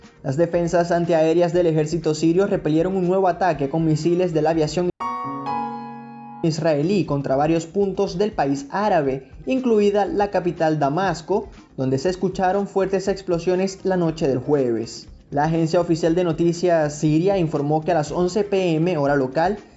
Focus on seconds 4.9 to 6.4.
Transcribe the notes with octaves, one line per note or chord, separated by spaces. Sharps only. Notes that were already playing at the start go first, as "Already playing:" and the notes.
B3 A#5 C#6
C#3
A#3 G#5 B5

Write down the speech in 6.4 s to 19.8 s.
israelí contra varios puntos del país árabe, incluida la capital Damasco, donde se escucharon fuertes explosiones la noche del jueves. La agencia oficial de noticias siria informó que a las 11 pm hora local,